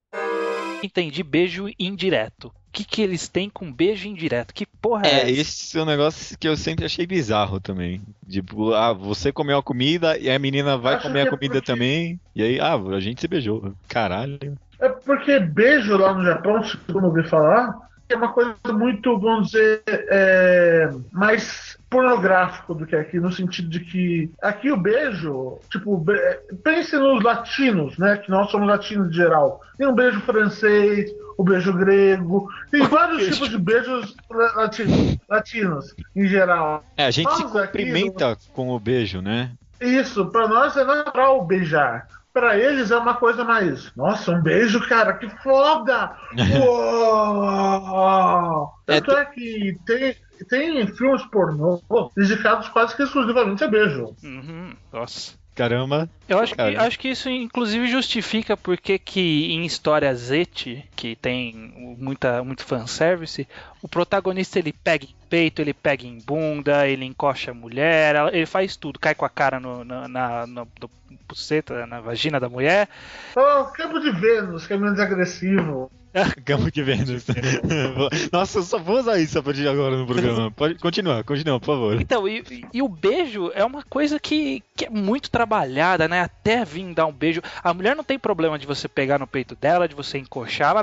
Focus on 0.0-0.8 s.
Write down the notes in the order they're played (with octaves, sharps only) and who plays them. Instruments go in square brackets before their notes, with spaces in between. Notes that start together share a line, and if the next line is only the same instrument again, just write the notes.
[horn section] G3 G#3 [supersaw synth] E4 C5 D#7 [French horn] A#4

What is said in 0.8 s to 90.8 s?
entendi beijo indireto. O que, que eles têm com beijo indireto? Que porra é, É, essa? esse é um negócio que eu sempre achei bizarro também. Tipo, ah, você comeu a comida e a menina vai Acho comer a é comida porque- também. E aí, ah, a gente se beijou. Caralho. É porque beijo lá no Japão, segundo eu ouvi falar, é uma coisa muito, vamos dizer, é, mais pornográfico do que aqui, no sentido de que aqui o beijo, tipo, be- pense nos latinos, né? Que nós somos latinos em geral. Tem um beijo francês, o beijo grego, tem vários Beijo. tipos de beijos la- latinos, latinos em geral. É, a gente se Nós aqui cumprimenta com o beijo, né? Isso, pra nós é natural beijar. Pra eles é uma coisa mais. Nossa, um beijo, cara, que foda! Uou! É, Tanto é que tem, tem filmes pornô dedicados quase que exclusivamente a beijo. Uhum, nossa. Caramba. Eu acho que, acho que isso inclusive justifica porque que em histórias Zete, que tem muita, muito fanservice, o protagonista ele pega em peito, ele pega em bunda, ele encoxa a mulher, ele faz tudo, cai com a cara no, na, na, na- no buceta, na vagina da mulher. Oh, Campo de Vênus, que é menos agressivo. Campo de Vênus. Nossa, eu só vou usar isso a partir de agora no programa. Pode continuar, continua, por favor. Então, e, e- o beijo é uma coisa que, que é muito trabalhada, né? Até vir dar um beijo. A mulher não tem problema de você pegar no peito dela, de você encoxar ela,